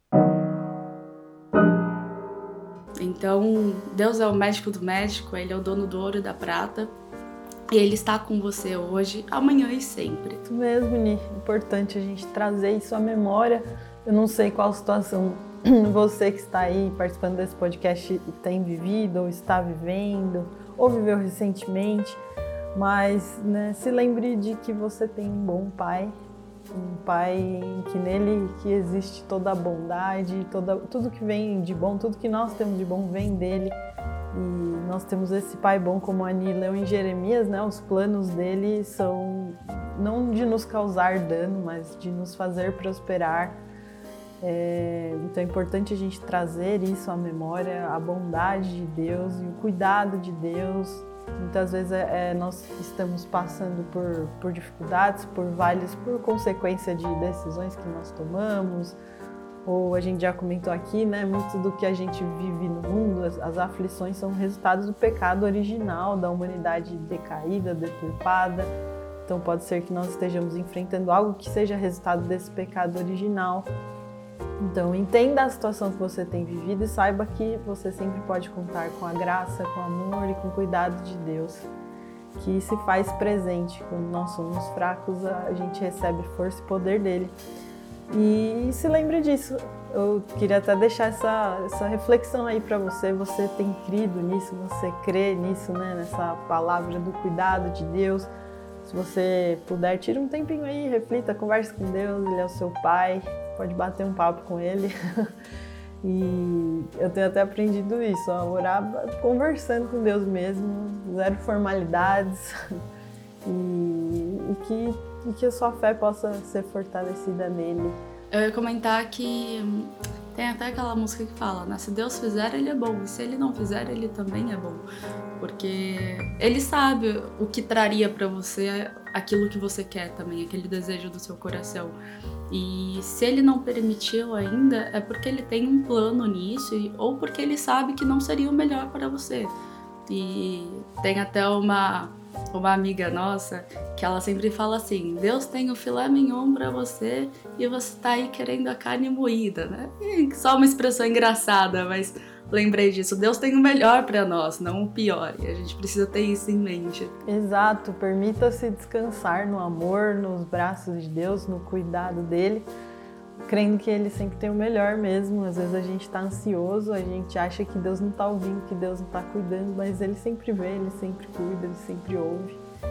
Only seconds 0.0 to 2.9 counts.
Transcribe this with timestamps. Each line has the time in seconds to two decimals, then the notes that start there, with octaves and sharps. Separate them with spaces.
0.12 D#3 F#3 B3
1.53 A#1 G3 G#3 D4 D#6 F#6